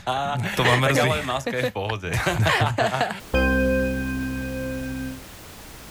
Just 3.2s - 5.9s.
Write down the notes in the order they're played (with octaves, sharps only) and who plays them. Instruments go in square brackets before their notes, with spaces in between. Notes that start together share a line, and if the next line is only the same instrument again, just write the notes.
[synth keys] C2 C4 C5 G6 D#7